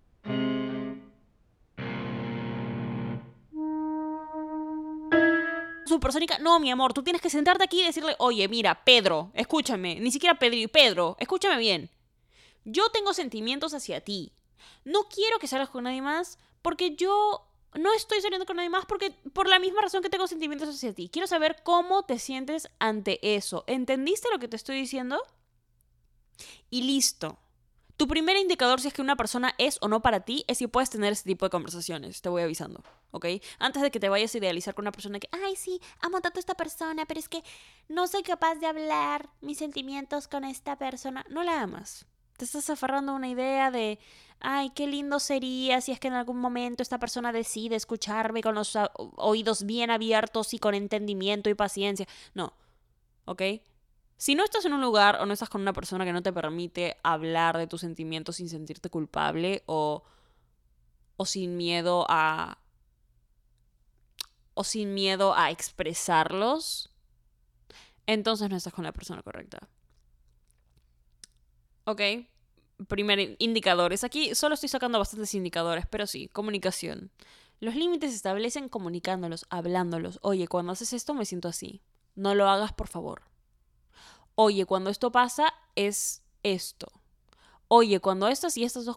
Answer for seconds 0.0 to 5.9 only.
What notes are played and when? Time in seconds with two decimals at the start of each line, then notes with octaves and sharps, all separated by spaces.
0.24 C3 G#3
1.79 C2 A#2
3.51 D#4
5.12 D#4 E4 G#6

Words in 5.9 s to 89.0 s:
supersónica. No, mi amor, tú tienes que sentarte aquí y decirle, oye, mira, Pedro, escúchame. Ni siquiera Pedro, Pedro, escúchame bien. Yo tengo sentimientos hacia ti no quiero que salgas con nadie más porque yo no estoy saliendo con nadie más porque por la misma razón que tengo sentimientos hacia ti. Quiero saber cómo te sientes ante eso. ¿Entendiste lo que te estoy diciendo? Y listo. Tu primer indicador si es que una persona es o no para ti es si puedes tener ese tipo de conversaciones. Te voy avisando, ¿ok? Antes de que te vayas a idealizar con una persona que, ay, sí, amo tanto a esta persona, pero es que no soy capaz de hablar mis sentimientos con esta persona. No la amas te estás aferrando a una idea de, ay, qué lindo sería si es que en algún momento esta persona decide escucharme con los oídos bien abiertos y con entendimiento y paciencia. No, ¿ok? Si no estás en un lugar o no estás con una persona que no te permite hablar de tus sentimientos sin sentirte culpable o, o sin miedo a... o sin miedo a expresarlos, entonces no estás con la persona correcta. ¿Ok? primer indicadores. Aquí solo estoy sacando bastantes indicadores, pero sí, comunicación. Los límites se establecen comunicándolos, hablándolos. Oye, cuando haces esto me siento así. No lo hagas, por favor. Oye, cuando esto pasa es esto. Oye, cuando estas y estas dos